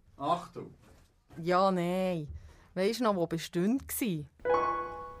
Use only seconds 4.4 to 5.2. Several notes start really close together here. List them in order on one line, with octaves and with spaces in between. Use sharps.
B4 G#5 C#6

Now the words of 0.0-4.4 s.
Achtung. Ja, nein. Weisst du noch, wo bist du gsi?